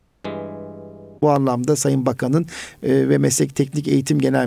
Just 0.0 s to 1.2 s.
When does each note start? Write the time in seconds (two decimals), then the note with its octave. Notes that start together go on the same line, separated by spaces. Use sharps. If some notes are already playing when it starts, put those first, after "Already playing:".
0.24 G2 E3 G#3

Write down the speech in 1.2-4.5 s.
Bu anlamda Sayın Bakan'ın e, ve Meslek Teknik Eğitim Genel